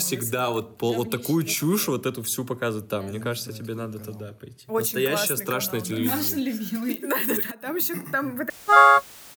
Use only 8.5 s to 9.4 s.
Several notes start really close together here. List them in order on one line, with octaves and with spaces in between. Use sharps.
G#4 F5 C#5